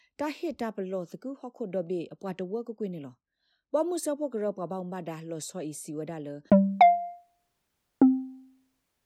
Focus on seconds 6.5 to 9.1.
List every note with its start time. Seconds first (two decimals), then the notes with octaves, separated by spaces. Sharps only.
6.52 G3
6.81 F5
8.01 C4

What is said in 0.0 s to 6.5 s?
တာဟစ်တာပလောစကူဟခုဒဘေအပွားတဝကကွေးနေလောဘာမှုစဖို့ကရပပောင်မဒါလောဆောအီစီဝဒါလ